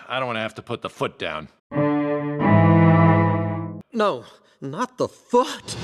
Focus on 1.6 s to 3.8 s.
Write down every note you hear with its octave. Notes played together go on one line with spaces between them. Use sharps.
D3
G#2 E3